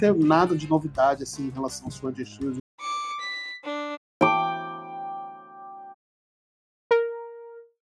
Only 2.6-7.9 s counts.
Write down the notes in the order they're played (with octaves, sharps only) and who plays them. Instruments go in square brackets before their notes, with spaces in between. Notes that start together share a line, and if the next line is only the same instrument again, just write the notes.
[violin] D6 C#7
B6
D4
[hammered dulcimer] G5 D6
[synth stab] A#4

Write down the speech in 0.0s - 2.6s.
ter nada de novidade assim em relação ao Sword Shield,